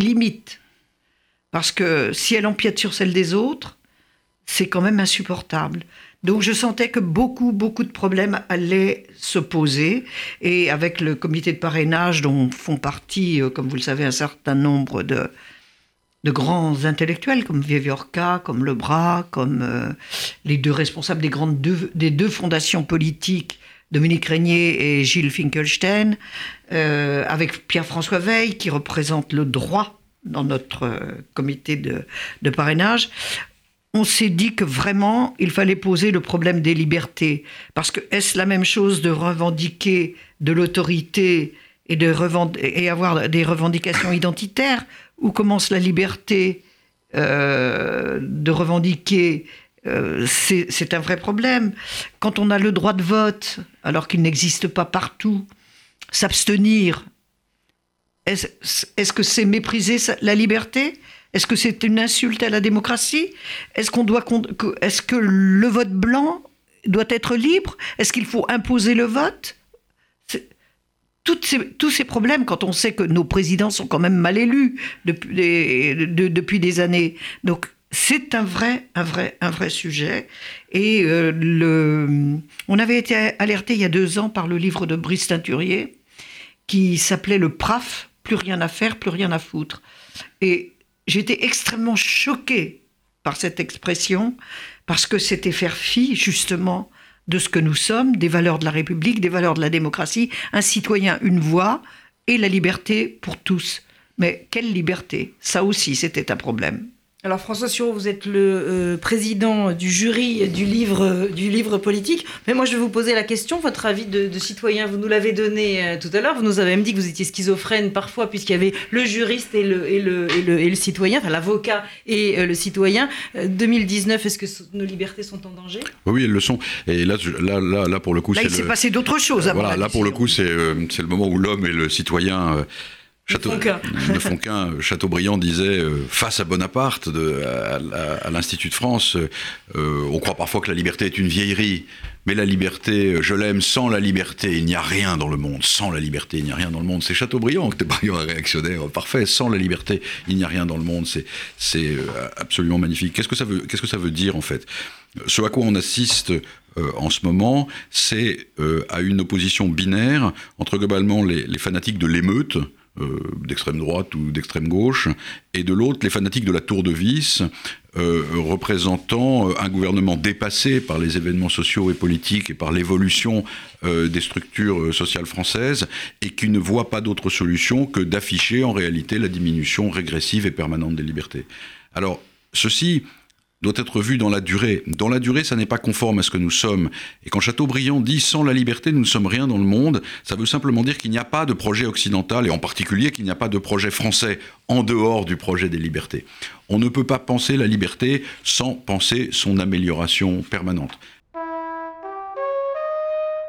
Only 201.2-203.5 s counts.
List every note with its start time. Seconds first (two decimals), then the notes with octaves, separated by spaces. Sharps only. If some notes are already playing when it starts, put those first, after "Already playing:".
201.35 E4
202.04 G4
202.36 C#5
202.74 D#5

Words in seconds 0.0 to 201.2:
limites. Parce que si elle empiète sur celle des autres, c'est quand même insupportable. Donc je sentais que beaucoup, beaucoup de problèmes allaient se poser. Et avec le comité de parrainage dont font partie, euh, comme vous le savez, un certain nombre de, de grands intellectuels comme Viviorca, comme Lebras, comme euh, les deux responsables des, grandes des deux fondations politiques, Dominique Régnier et Gilles Finkelstein, euh, avec Pierre-François Veil qui représente le droit dans notre euh, comité de, parrainage. On s'est dit que vraiment, il fallait poser le problème des libertés. Parce que est-ce la même chose de revendiquer de l'autorité et, de revend- et avoir des revendications identitaires? Où commence la liberté euh, de revendiquer euh, c'est un vrai problème. Quand on a le droit de vote, alors qu'il n'existe pas partout, s'abstenir, est-ce que c'est mépriser la liberté? Est-ce que c'est une insulte à la démocratie? Est-ce con- que- le vote blanc doit être libre? Est-ce qu'il faut imposer le vote? Tous ces problèmes, quand on sait que nos présidents sont quand même mal élus depuis depuis des années, donc c'est un vrai, un vrai, un vrai sujet. Et euh, on avait été alerté il y a deux ans par le livre de Brice Teinturier qui s'appelait le PRAF, plus rien à faire, plus rien à foutre. Et j'étais extrêmement choquée par cette expression, parce que c'était faire fi, justement, de ce que nous sommes, des valeurs de la République, des valeurs de la démocratie, un citoyen, une voix, et la liberté pour tous. Mais quelle liberté? Ça aussi, c'était un problème. Alors François Sureau, vous êtes le euh, président du jury du livre, du livre politique. Mais moi, je vais vous poser la question, votre avis de, de citoyen, vous nous l'avez donné euh, tout à l'heure. Vous nous avez même dit que vous étiez schizophrène parfois, puisqu'il y avait le juriste et le, et le, et le, et le citoyen, enfin l'avocat et euh, le citoyen. Euh, 2019, est-ce que so- nos libertés sont en danger? Oui, oui, elles le sont. Et là, je- là, là, là pour le coup, Là, il s'est passé d'autres choses. mon Voilà, là pour le coup, c'est euh, c'est le moment où l'homme et le citoyen. Euh, Château, font qu'un. ne font qu'un. Chateaubriand disait euh, face à Bonaparte de, à, à- à l'Institut de France, euh, on croit parfois que la liberté est une vieillerie, mais la liberté, je l'aime. Sans la liberté, il n'y a rien dans le monde. Sans la liberté, il n'y a rien dans le monde. C'est Chateaubriand, Chateaubriand un réactionnaire parfait. Sans la liberté, il n'y a rien dans le monde. C'est c'est absolument magnifique. Qu'est-ce que ça veut Qu'est-ce que ça veut dire en fait? Ce à quoi on assiste euh, en ce moment, c'est euh, à une opposition binaire entre globalement les, les fanatiques de l'émeute, euh, d'extrême droite ou d'extrême gauche, et de l'autre les fanatiques de la tour de vis, euh, représentant euh, un gouvernement dépassé par les événements sociaux et politiques et par l'évolution des structures sociales françaises, et qui ne voit pas d'autre solution que d'afficher en réalité la diminution régressive et permanente des libertés. Alors, ceci doit être vu dans la durée. Dans la durée, ça n'est pas conforme à ce que nous sommes. Et quand Chateaubriand dit sans la liberté, nous ne sommes rien dans le monde, ça veut simplement dire qu'il n'y a pas de projet occidental, et en particulier qu'il n'y a pas de projet français en dehors du projet des libertés. On ne peut pas penser la liberté sans penser son amélioration permanente.